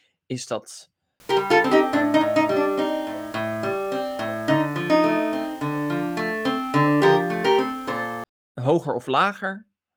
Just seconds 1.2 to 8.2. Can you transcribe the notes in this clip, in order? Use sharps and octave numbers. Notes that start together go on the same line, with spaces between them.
G4 A#4
G3
F4 A4
C4
D#4 G4
A2 D4
D#4
A2
D#4
G3
D4
C4 D#4
A2
A2
G3
C4
A2
D3 D#4
F3
D#4
A3
C4
D3
F3
A3
C4
D3
F3 G4 A#4
A3
G4 A#4
C4
A#2 A4 C5